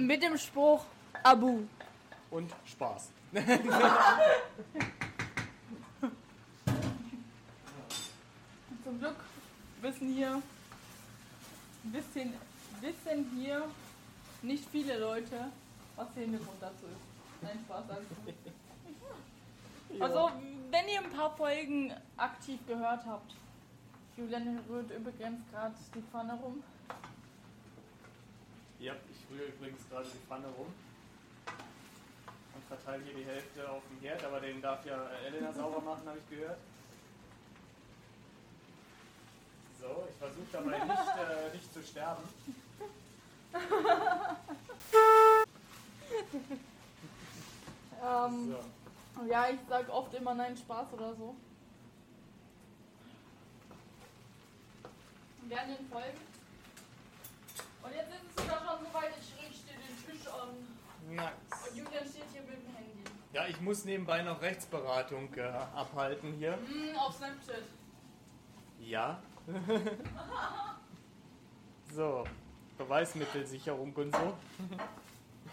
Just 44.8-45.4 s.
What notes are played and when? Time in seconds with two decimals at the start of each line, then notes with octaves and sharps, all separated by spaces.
44.93 A4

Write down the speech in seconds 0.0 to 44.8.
Mit dem Spruch Abu. Und Spaß. Zum Glück wissen hier, wissen, wissen hier nicht viele Leute, was der Hintergrund dazu ist. Nein, Spaß, alles gut. Also, wenn ihr ein paar Folgen aktiv gehört habt, Julian rührt übrigens gerade die Pfanne rum. Ja, ich rühre übrigens gerade die Pfanne rum. Und verteile hier die Hälfte auf dem Herd, aber den darf ja Elena sauber machen, habe ich gehört. So, ich versuche dabei nicht, äh, nicht zu sterben.